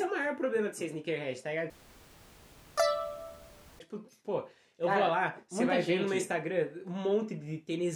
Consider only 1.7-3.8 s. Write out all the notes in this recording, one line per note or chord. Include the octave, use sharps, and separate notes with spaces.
D5 E5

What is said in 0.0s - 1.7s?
é o maior problema de ser sneakerhead, tá ligado?